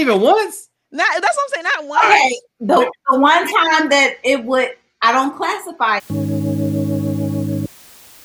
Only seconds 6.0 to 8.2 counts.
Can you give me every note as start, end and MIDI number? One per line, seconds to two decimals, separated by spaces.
6.10 7.65 44
6.10 7.65 51
6.10 7.65 61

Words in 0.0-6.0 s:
even once. Not that's what I'm saying. Not once. Okay, the, the one time that it would, I don't classify